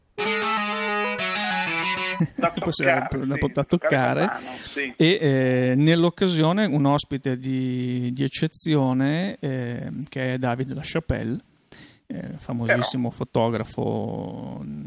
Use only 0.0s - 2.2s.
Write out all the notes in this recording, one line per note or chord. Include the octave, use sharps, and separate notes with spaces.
F#3 G#4
G#3 A4
A3 G#4
A4
G#3 G#4
G#4
A4
G#4
B4
F#3 E5
G#3 G#5
F#5
F#3 G#5
A5
E3 G#5
F#3 B5
F#3 B5